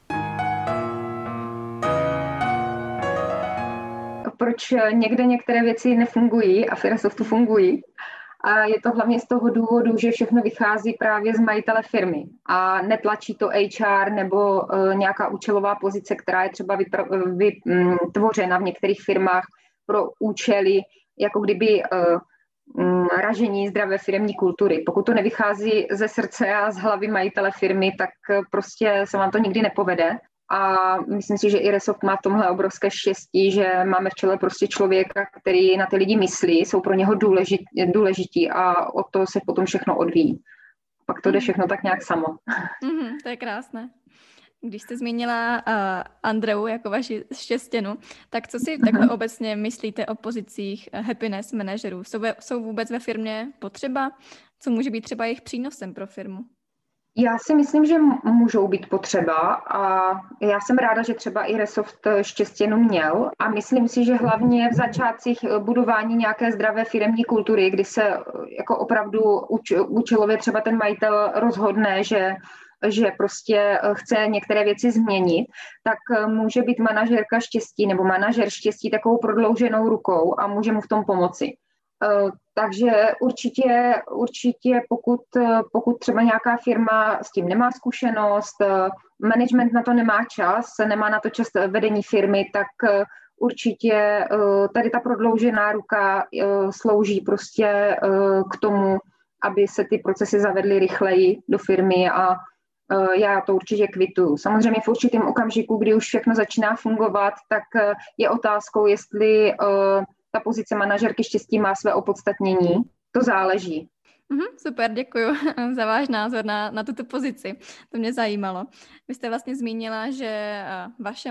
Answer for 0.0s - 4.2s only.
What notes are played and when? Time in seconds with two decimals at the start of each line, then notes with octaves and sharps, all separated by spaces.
0.10 G#2 D#3 G#5
0.39 F#5
0.67 A#2 E5
1.26 A#2
1.83 E2 C#3 E3 D#5
2.41 A#2 F#5
2.98 F#2 E3 C#5
3.16 D#5
3.30 E5
3.43 F#5
3.57 A#2 G#5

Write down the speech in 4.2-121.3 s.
proč někde některé věci nefungují a v Iresoftu fungují. A je to hlavně z toho důvodu, že všechno vychází právě z majitele firmy a netlačí to HR nebo uh, nějaká účelová pozice, která je třeba vytvořena v některých firmách pro účely, jako kdyby Mm, ražení zdravé firmní kultury. Pokud to nevychází ze srdce a z hlavy majitele firmy, tak eh, prostě se vám to nikdy nepovede. A myslím si, že i Resoft má v tomhle obrovské štěstí, že máme v čele prostě člověka, který na ty lidi myslí, jsou pro něho důležit, důležití a o to se potom všechno odvíjí. Pak to jde všechno tak nějak samo. Mm-hmm, to je krásné. Když jste zmínila uh, Andreu jako vaši štěstěnu, tak co si takhle uh-huh. obecně myslíte o pozicích eh, happiness manažerů? Jsou, jsou vůbec ve firmě potřeba? Co může být třeba jejich přínosem pro firmu? Já si myslím, že můžou být potřeba a já jsem ráda, že třeba i Resoft eh, štěstěnu měl a myslím si, že hlavně v začátcích budování nějaké zdravé firemní kultury, kdy se jako opravdu účelově třeba ten majitel rozhodne, že že prostě chce některé věci změnit, tak může být manažerka štěstí nebo manažer štěstí takovou prodlouženou rukou a může mu v tom pomoci. Takže určitě, určitě pokud, pokud třeba nějaká firma s tím nemá zkušenost, management na to nemá čas, nemá na to čas vedení firmy, tak určitě eh, tady ta prodloužená ruka eh, slouží prostě eh, k tomu, aby se ty procesy zavedly rychleji do firmy a já to určitě kvituju. Samozřejmě v určitém okamžiku, kdy už všechno začíná fungovat, tak je otázkou, jestli ta pozice manažerky štěstí má své opodstatnění. To záleží. Mm-hmm, super, děkuji za váš názor na, na tuto pozici. To mě zajímalo. Vy jste vlastně zmínila, že eh, vaše